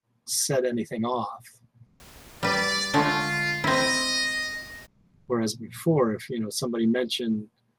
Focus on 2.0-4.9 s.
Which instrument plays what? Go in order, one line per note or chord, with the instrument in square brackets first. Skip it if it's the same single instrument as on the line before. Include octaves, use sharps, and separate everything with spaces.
[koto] G3 B4 [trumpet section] D5
[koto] D3 G#3 A3 [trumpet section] F4
[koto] C4 E4 [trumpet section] D#5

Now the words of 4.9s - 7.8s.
Whereas before, if you know somebody mentioned